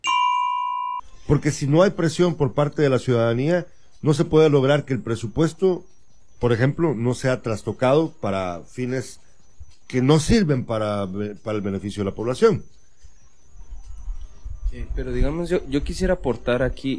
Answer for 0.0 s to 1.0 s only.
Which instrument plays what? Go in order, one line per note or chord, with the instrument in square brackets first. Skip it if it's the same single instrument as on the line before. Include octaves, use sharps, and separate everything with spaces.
[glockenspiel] B5 C6 D7 F7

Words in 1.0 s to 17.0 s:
Porque si no hay presión por parte de la ciudadanía, no se puede lograr que el presupuesto por ejemplo, no sea trastocado para fines que no sirven para, para el beneficio de la población. Eh, pero digamos, yo, yo quisiera aportar aquí